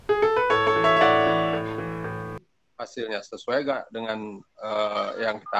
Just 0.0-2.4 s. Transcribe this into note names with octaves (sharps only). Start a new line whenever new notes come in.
G#4
A4
B4
A2 A4 C#5
A4 C#5
E3
C#5 E5
E5
A2 D5 F#5
E3
A2
E3
A2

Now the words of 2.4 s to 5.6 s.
hasilnya sesuai gak dengan uh, yang kita